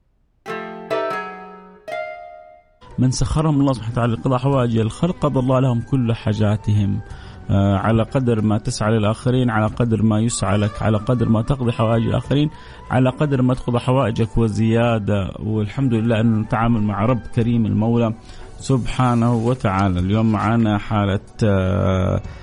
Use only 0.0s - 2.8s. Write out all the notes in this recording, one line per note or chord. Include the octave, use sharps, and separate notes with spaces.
F3 A3 G4
D#4 G4 A4 B4 D5 E5
F#3 G#4
D#5 F5